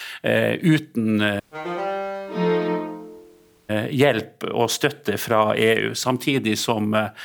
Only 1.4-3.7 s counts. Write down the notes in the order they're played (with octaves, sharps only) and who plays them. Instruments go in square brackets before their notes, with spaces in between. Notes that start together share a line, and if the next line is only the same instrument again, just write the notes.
[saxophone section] D#3
F3
G3
[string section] F3 A3 D#4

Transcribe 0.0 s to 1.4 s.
uten